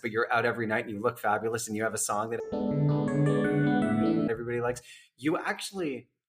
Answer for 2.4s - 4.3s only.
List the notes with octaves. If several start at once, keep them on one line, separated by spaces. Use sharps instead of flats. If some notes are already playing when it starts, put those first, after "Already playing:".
Already playing: A4
G#3 B3 D4
D3
G#3 B3 D4
D3 C#5
G#3 B3 D5
D3 F#5
G#3 B3
A2 E5
E3 A3 D4